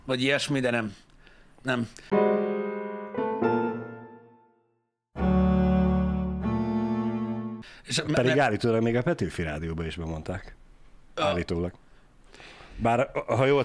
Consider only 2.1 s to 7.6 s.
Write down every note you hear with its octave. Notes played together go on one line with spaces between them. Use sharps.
G3 G#3 F#4 C5 D#5
A3 B4
A#2 F4 A4 A#4 A5
D2 F#3
A#2 A3